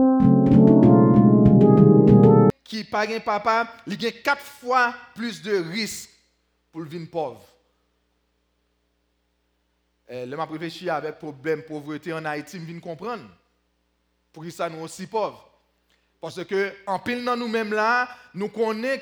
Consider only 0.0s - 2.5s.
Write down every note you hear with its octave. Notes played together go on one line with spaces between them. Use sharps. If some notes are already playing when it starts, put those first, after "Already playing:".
Already playing: C4
C#3 F#3 A3
C#4
C#3 F#3 A3 D4
D#4
B2 G#3 F4
B2 G#3
C3 D#3 G3
G#4
C3 D#3 G3
B2 G3 A#3 G#4
A4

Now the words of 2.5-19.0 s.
qui pas un papa, il a quatre fois plus de risques pour le pauvre. Eh, le m'a réfléchi avec problème pauvreté en Haïti, je viens comprendre. Pour ça nous aussi pauvres? Parce que en pile nous-mêmes là, nous connaissons